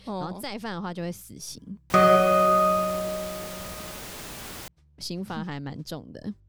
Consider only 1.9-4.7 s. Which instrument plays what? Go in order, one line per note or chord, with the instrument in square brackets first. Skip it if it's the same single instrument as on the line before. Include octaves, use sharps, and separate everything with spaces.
[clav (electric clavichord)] F#3 [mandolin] D#5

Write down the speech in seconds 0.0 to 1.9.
然后再犯的话就会死刑。